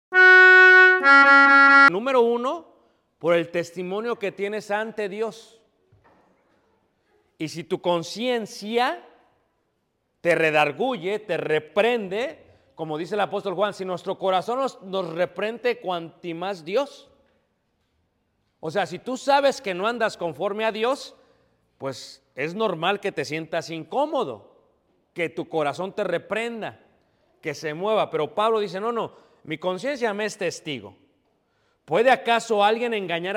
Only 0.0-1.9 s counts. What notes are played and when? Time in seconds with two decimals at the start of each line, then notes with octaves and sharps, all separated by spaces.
0.14 F#4
1.03 C#4
1.24 C#4
1.47 C#4
1.69 C#4